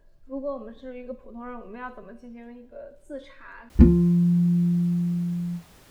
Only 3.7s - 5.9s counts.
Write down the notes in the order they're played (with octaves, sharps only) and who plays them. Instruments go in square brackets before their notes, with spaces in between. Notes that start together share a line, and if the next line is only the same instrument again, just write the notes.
[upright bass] F3 F4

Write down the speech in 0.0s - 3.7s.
如果我们是一个普通人，我们要怎么进行一个自查？